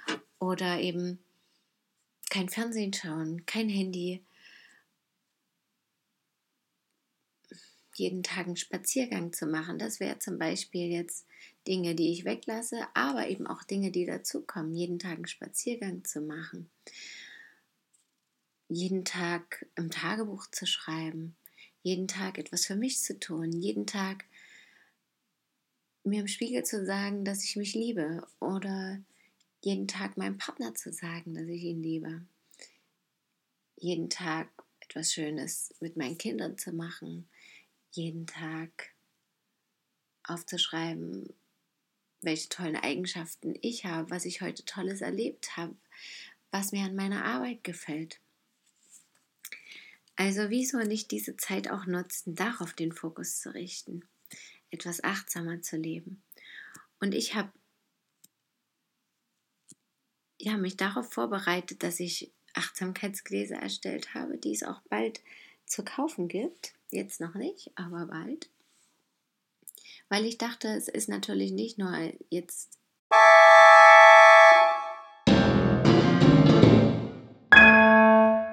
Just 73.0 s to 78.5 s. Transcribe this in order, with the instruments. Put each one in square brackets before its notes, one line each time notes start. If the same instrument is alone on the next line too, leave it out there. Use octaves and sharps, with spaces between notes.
[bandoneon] E5 G#5 A5 C#6 D6
[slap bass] E1 C2 F#2
A#2 D3 E3
C3 F3
F#1 C#2 D#3 C4
E3 F3 A3 A#3
A1 A2 C3 C4
[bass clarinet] A3 [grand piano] G#6 D#7